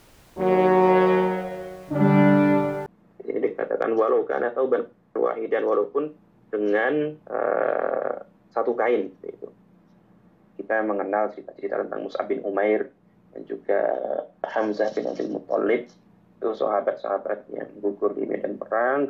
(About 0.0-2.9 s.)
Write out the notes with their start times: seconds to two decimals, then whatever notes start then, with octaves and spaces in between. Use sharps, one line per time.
0.38 D#2 F#3
1.92 D3 G3 D4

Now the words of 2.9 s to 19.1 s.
Jadi dikatakan walau kan atau dan walaupun dengan uh, satu kain itu kita mengenal cerita-cerita tentang Mus'ab bin Umair dan juga Hamzah bin Abdul Muttalib. Itu sahabat-sahabat yang gugur di medan perang